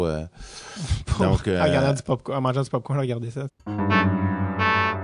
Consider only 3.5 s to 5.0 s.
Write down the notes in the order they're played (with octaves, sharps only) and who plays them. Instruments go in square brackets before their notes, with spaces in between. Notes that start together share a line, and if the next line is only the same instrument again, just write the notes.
[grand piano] G#2
G2
[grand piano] F#2 [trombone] A3
[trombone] A3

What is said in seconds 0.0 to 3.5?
euh, donc, euh, en, regardant du popcorn, en mangeant du popcorn, regarder ça.